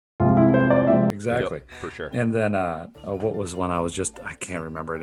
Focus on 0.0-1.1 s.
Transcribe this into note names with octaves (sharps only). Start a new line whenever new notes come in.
C2 C3 F3 G#3 C4 F4
E4
C5
D5
C3 F3 G#3 C4 E5